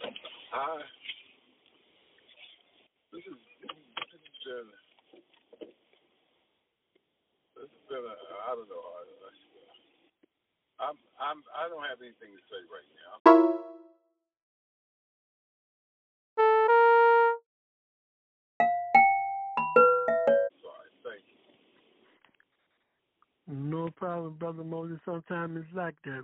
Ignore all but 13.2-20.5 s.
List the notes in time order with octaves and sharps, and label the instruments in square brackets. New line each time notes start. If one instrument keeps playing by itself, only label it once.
[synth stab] E4 F4 A#4 C#5 E5
[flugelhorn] A4
A#4
[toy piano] F5
G5
B5
B4
E5
C#5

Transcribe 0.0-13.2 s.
I this is this has been this has been a I don't know. I, I'm I'm I don't have anything to say right now.